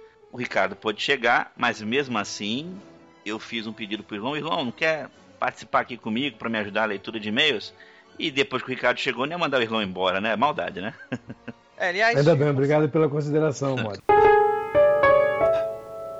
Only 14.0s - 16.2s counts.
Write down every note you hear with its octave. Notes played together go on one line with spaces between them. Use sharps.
G#4
A4
G#4
D5
C#5
D5
E5